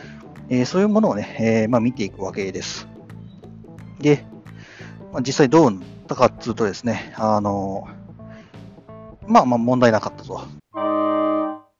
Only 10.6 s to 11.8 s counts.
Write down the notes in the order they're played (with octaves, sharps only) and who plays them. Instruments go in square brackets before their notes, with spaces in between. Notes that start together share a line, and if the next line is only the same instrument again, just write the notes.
[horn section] G#2 D#4 D5 G5 C6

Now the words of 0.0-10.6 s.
えーそういうものをね、えーまあ見ていくわけです。で、まあ、実際どうなったかっつうとですね、あの、まあまあ問題なかったぞ。